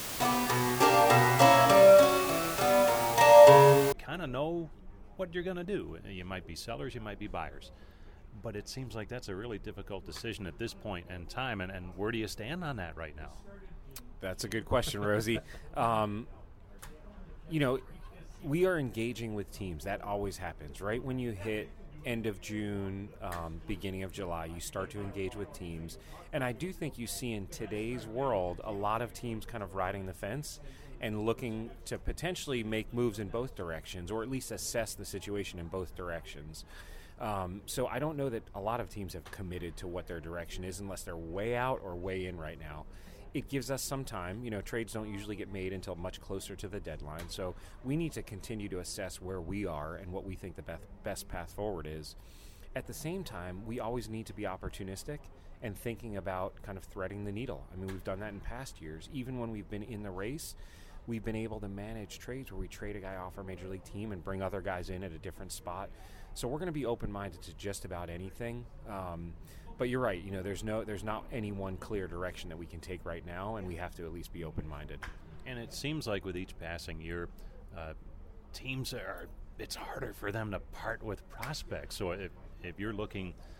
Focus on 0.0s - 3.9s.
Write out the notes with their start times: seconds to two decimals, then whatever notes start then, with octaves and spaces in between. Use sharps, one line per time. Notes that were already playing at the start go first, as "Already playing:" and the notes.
0.20 B3 E4
0.25 G4
0.50 B2
0.80 A#3 D4 G4
1.10 B2
1.39 A#3 C#4 E4
1.70 G3
1.99 C#4 F#4
2.29 E3
2.58 G3 B3
2.88 A#2
3.18 A#3 D4
3.47 C#3